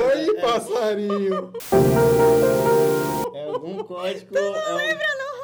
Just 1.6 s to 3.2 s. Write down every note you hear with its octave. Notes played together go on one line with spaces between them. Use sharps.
D2 C3 F3 A#3 G4
A#4
A#4
C5
A#4